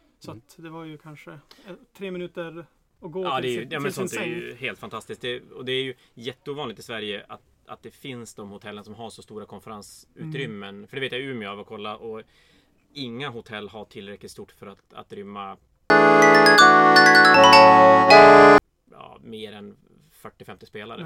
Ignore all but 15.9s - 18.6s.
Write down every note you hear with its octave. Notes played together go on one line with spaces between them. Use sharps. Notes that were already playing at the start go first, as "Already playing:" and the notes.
Already playing: E3 A3 D4 G#4 F#6 A6
B6
A6
G#6
E3 A3 D4 F#4 D6 F#6
F#6 A6
G#6 B6
F#6 A6
E6 G#6
A2 F#3 C#4 F#4 A5
B5
F#5 A5
D3 G#3 D4 G#4 E5 G#5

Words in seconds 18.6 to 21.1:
ja, mer än 40-50 spelare.